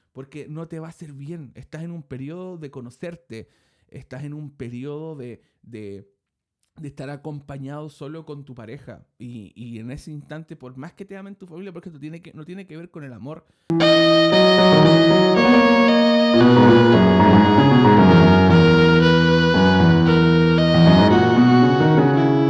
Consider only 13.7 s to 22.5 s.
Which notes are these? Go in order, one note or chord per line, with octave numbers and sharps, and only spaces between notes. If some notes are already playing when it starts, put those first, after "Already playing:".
Already playing: E3
D#5
F#3 D#5
F#3
D#3
E3 D#5
F#3
A#3 C#5
B3
A#3
D#5
A#2
B2 B4
G#2
A#2
F#2 G#4
G#2
F#2
G#2
G#2
C#3
B2
G#2
F#2 A#4
E2
F#2
E2 A#4
B4
F#2
E2
A#4
D#5
E2
F#2
G#2
A#2 F#4
B2
C#3
D#3
C#3
E4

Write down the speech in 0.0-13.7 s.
porque no te va a hacer bien. Estás en un periodo de conocerte, estás en un periodo de, de, estar acompañado solo con tu pareja. Y, en ese instante, por más que te amen tu familia, porque esto tiene que, no tiene que ver con el amor,